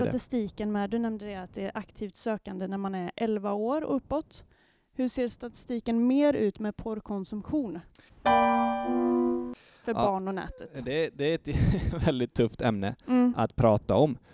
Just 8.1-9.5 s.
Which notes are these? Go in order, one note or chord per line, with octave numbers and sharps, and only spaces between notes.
A#3 D5 G5 B5
B3 F4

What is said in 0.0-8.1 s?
statistiken med, du nämnde det att det är aktivt sökande när man är 11 år och uppåt. Hur ser statistiken mer ut med porrkonsumtion